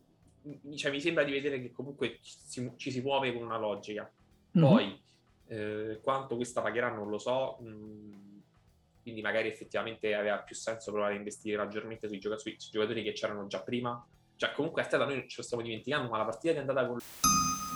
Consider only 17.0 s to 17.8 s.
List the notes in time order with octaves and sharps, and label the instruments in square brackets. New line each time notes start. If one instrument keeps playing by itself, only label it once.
[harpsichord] D#6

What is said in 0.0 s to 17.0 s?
eh. cioè, mi sembra di vedere che comunque ci si, ci si muove con una logica. Mhm. Poi, mm-hmm. eh, quanto questa pagherà non lo so, mh, quindi magari effettivamente aveva più senso provare a investire maggiormente sui, giocatori, sui giocatori che c'erano già prima. Cioè, comunque a Stella noi ce lo stiamo dimenticando, ma la partita di andata con